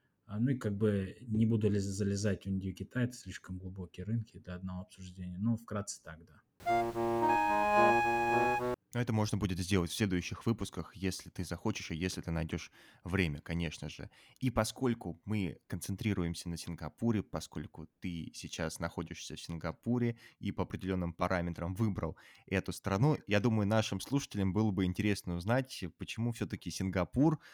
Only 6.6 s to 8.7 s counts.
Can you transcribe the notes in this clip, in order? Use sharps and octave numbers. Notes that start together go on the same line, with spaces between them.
A#2 F5
A#2
D#4
G#5
G#3
A#2
A#2
B2
B2